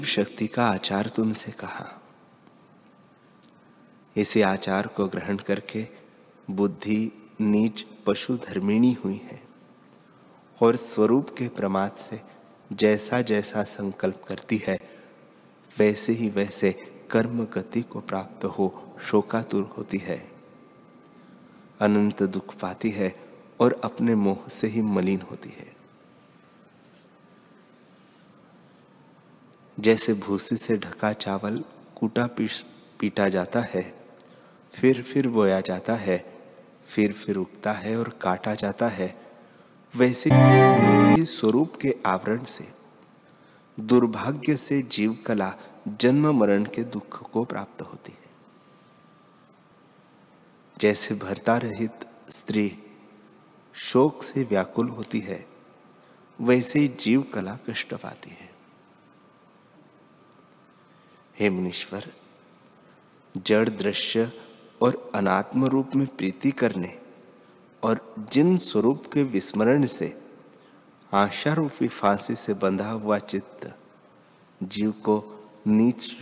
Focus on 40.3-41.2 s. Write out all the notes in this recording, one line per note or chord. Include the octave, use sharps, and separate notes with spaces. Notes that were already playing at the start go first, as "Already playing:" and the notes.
Already playing: C3 G3 D4
G4
A#2 F3 G#3 D4 G#4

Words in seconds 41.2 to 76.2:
ही स्वरूप के आवरण से। दुर्भाग्य से जीव कला जन्म मरण के दुख को प्राप्त होती है। जैसे भरता रहित स्त्री शोक से व्याकुल होती है, वैसे ही जीव कला कष्ट पाती है। हे मुनीश्वर, जड़ दृश्य और अनात्म रूप में प्रीति करने और जिन स्वरूप के विस्मरण से, आशा रूपी फांसी से बंधा हुआ चित्त जीव को नीच